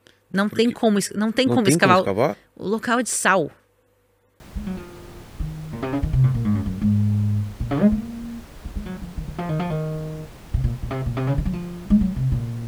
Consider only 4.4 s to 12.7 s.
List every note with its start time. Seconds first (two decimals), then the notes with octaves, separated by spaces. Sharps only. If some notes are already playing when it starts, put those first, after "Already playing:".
4.56 G#3
4.66 F#3
4.77 F3
5.40 D#3
5.73 A#2
5.82 C3
5.93 C#3
6.03 D#3
6.13 C3
6.24 A#2
6.35 A#2
6.45 G#2
6.55 F#2
6.66 F#2
6.82 G#2
7.60 A#2
7.71 C#3
7.81 G#3
7.92 A#3
8.65 A#3
8.76 G#3
8.86 F#3
9.02 F3
9.17 D#3
9.28 D#3
9.38 F3
9.49 D#3
9.59 F3
9.70 D#3
10.54 C3
10.64 A#2
10.83 A#2
10.91 C3
11.06 A#2
11.17 C3
11.27 C#3
11.38 D#3
11.45 F#3
11.53 F3
11.90 G#3
12.01 F#3
12.16 C3
12.32 A#2